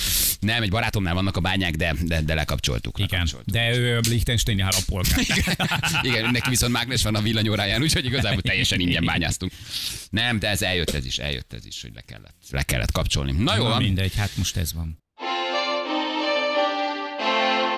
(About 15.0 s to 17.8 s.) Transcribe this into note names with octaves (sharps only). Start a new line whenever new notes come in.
C4 F4 A4
D5
C4 D#4 A4
D5
D4 G4
A3 C4 F4 A4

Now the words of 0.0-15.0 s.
Nem, egy barátomnál vannak a bányák, de, de, de lekapcsoltuk. Igen, lekapcsoltuk. de ő Liechtensteini állampolgár. Igen, neki viszont mágnes van a villanyóráján, úgyhogy igazából teljesen ingyen bányáztunk. Nem, de ez eljött ez is, eljött ez is, hogy le kellett, le kellett kapcsolni. Na jó Na van. mindegy, hát most ez van.